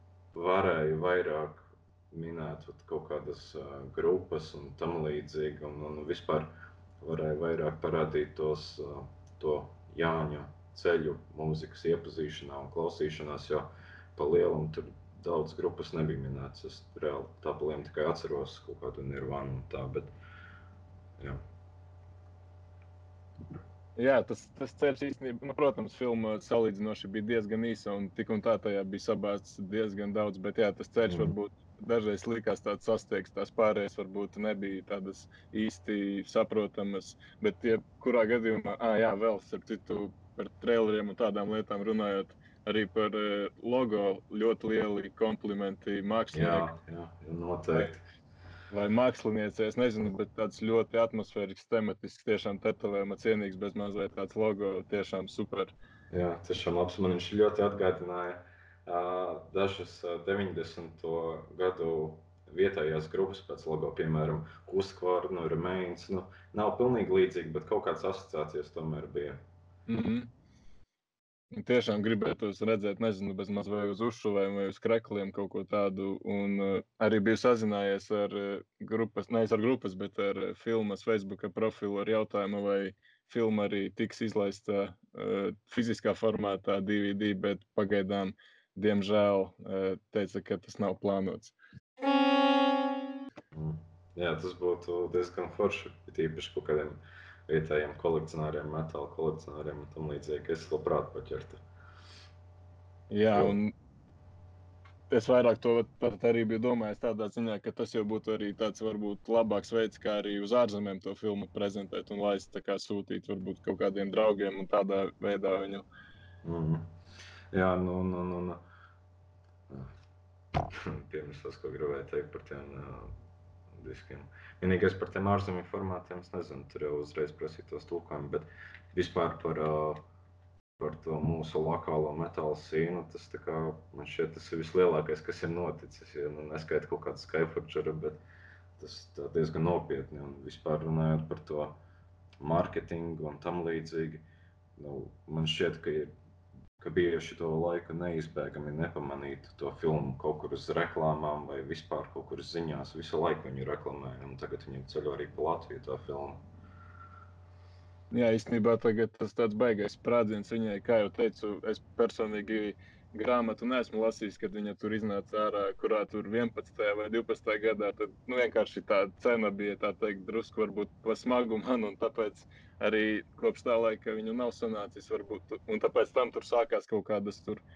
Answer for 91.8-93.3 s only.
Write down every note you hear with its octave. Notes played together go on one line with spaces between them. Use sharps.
C4 C#4